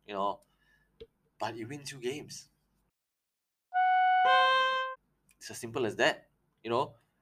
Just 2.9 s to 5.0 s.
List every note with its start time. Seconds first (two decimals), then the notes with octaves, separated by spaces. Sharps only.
3.75 F#5
4.26 C5